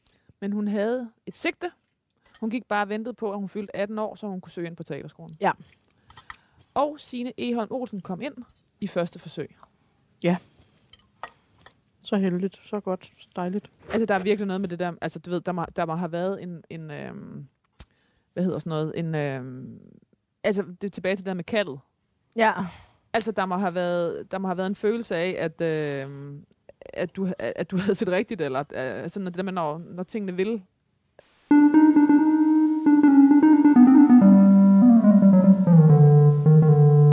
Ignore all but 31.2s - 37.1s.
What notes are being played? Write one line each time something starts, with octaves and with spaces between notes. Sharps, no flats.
D4
D#4
D4
D4
D#4
D4
D4
C#4
D4
D#4
D4
D4
B3
C4
D#4
D4
B3
G3
B3
A#3
A3
G#3
G3
G3
F#3
G3
F3
E3
D#3
D3
D#3
D#3
D3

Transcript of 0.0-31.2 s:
Men hun havde et sigte. Hun gik bare og ventede på, at hun fyldte 18 år, så hun kunne søge ind på teaterskolen. Ja. Og Signe Eholm Olsen kom ind i første forsøg. Så heldigt, så godt, så dejligt. Altså, der er virkelig noget med det der, altså du ved, der må, der må have været en, en øhm, hvad hedder sådan noget, en, øhm, altså det er tilbage til det der med kaldet. Ja, Altså, der må have været, der må have været en følelse af, at, øh, at, du, at du havde set rigtigt, eller øh, sådan det der med, når, når tingene vil